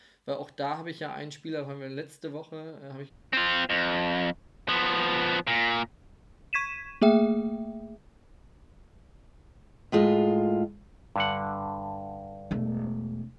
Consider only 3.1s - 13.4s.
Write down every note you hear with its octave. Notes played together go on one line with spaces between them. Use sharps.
C4 F4
F2
F3 B3
A#2
C#6 G#6 B6 D#7 E7
A3 A#3 G#4 E5 G5
A2 G#3 F4
G2 D3 F#5
E1 A3